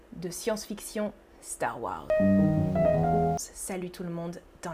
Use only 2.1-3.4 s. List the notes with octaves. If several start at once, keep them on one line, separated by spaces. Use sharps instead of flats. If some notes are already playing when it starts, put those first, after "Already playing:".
Already playing: D#5
G2
D#3
F#2
E2 E5
D#5
E2
F5
G#3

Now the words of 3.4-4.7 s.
Salut tout le monde dans